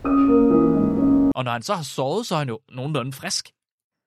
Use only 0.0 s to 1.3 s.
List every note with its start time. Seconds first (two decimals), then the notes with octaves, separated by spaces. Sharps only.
0.04 C#4 D#6
0.28 A#3
0.50 E3
0.74 G#2
0.97 C#4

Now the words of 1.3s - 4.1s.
Og når han så har sovet, så er han jo nogenlunde frisk.